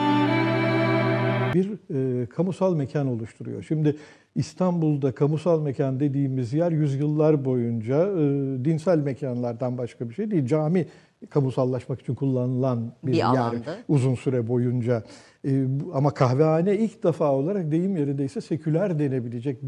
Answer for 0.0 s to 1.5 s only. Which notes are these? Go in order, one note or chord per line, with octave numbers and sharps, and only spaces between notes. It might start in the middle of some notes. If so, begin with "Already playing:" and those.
Already playing: B2 G3 D4
E4